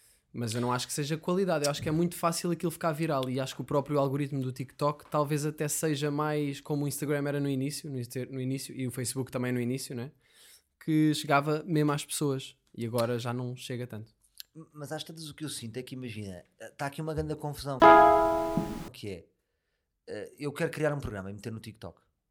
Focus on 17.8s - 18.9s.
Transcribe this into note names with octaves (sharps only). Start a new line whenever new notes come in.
E4 G#4 F5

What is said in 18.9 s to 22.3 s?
que é: eh, eu quero criar um programa e meter no TikTok